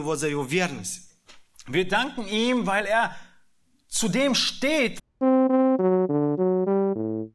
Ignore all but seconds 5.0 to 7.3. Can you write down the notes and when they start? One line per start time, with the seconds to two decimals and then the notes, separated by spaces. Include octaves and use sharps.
5.21 C4
5.49 C4
5.79 F#3
6.09 D3
6.38 F#3
6.66 G3
6.95 A2